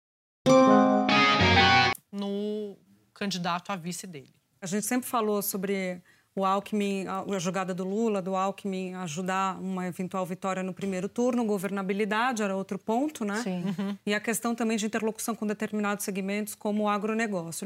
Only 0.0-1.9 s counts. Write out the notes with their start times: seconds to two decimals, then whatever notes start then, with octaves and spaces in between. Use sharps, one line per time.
0.46 C4 D6
0.67 G#3 D#5 F#5
1.09 C#4 G#4
1.41 F#2 F#3 A#3 A#5
1.56 B3 F#4 G5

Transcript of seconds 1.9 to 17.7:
no candidato a vice dele. A gente sempre falou sobre o Alckmin, a jogada do Lula, do Alckmin ajudar uma eventual vitória no primeiro turno, governabilidade era outro ponto, né? Sim. Uhum. E a questão também de interlocução com determinados segmentos, como o agronegócio.